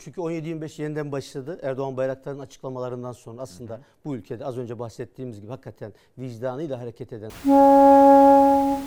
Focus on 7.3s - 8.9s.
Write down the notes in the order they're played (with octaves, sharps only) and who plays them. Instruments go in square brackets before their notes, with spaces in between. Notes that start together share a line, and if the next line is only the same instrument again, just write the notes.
[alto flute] C#4